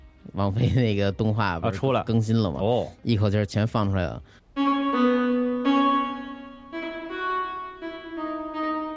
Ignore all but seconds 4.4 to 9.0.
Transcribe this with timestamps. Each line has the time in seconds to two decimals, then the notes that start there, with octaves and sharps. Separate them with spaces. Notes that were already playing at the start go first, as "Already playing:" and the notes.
4.56 C#4
4.93 B3
5.65 C#4
6.73 E4
7.10 F#4
7.82 E4
8.17 D#4
8.54 D#4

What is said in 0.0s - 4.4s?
王菲那个动画不出了更新了吗？哦，一口气儿全放出来了，